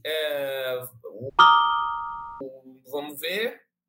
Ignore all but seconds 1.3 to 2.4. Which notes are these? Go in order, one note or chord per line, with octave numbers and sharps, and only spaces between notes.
A#5 D6 D#6 F6 G7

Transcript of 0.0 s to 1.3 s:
É,